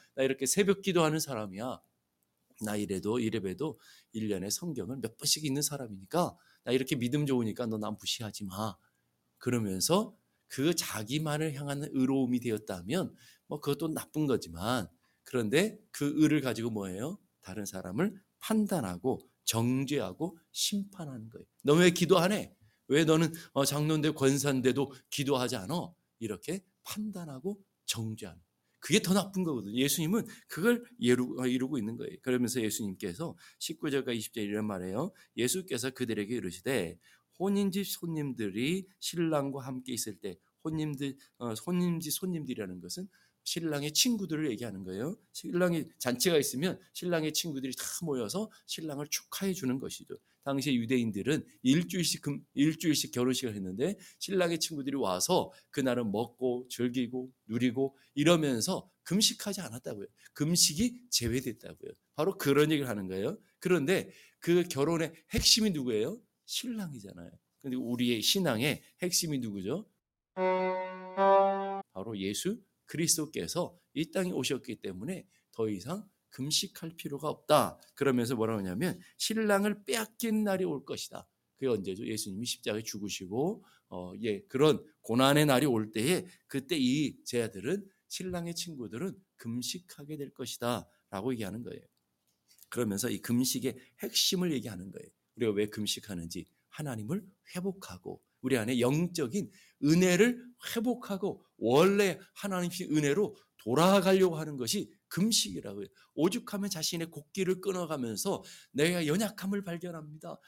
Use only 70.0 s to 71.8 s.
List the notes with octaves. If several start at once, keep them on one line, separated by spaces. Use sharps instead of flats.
F#3
G3